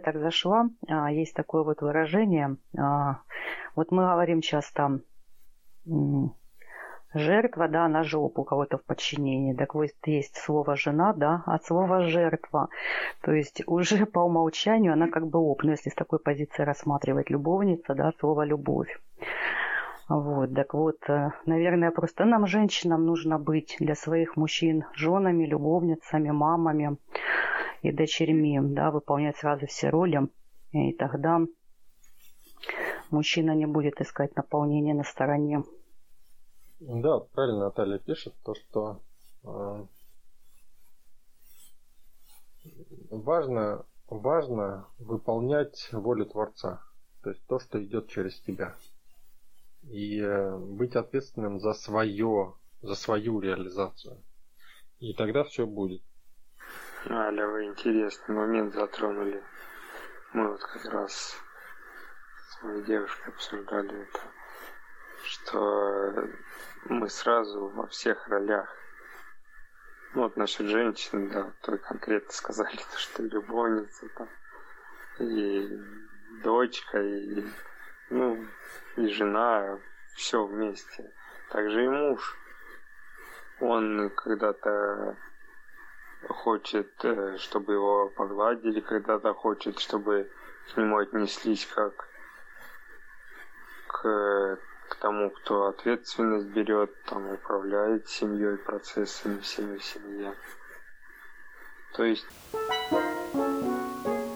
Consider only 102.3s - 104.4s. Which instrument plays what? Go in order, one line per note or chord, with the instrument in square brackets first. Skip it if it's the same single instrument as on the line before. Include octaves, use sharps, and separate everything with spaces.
[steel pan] A4
F#5 B5
D#4 F4 A#4 C5
C#4 A4
B3 F#4
A#3 G#4 C#5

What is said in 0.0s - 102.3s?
так зашла. А, есть такое вот выражение. А, вот мы говорим часто жертва, да, на жопу у кого-то в подчинении. Так вот есть слово жена, да, а слово жертва. То есть уже по умолчанию она как бы оп, ну если с такой позиции рассматривать любовница, да, слово любовь. Вот, так вот, э, наверное, просто нам, женщинам, нужно быть для своих мужчин женами, любовницами, мамами и дочерьми, да, выполнять сразу все роли, и тогда мужчина не будет искать наполнение на стороне Да, правильно Наталья пишет, то, что э, важно, важно выполнять волю Творца, то есть то, что идет через тебя. И э, быть ответственным за свое, за свою реализацию. И тогда все будет. Аля, вы интересный момент затронули. Мы вот как раз с моей девушкой обсуждали это, что мы сразу во всех ролях. Ну, вот насчет женщин, да, то конкретно сказали, что любовница там, и дочка, и, ну, и жена, все вместе. Также и муж. Он когда-то хочет, э, чтобы его погладили, когда-то хочет, чтобы к нему отнеслись как к, к тому, кто ответственность берет, там управляет семьей, процессами всеми в семье. То есть,